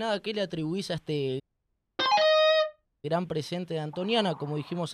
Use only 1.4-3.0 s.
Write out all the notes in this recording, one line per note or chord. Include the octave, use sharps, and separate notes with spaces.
C5
C6
G#5
D#5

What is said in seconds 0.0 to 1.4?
nada qué le atribuís a este